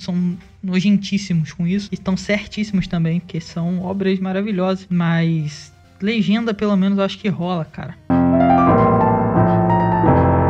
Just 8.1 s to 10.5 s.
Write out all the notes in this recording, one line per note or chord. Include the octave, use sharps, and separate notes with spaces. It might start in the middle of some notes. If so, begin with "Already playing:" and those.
Already playing: F2 C3 F3
E5
F5
G5
D6
A#1 A2 E3 G3 A#3 C6
C6
A5
A#1 A2 F3
A#5
A#5
A5
F1 F2 E3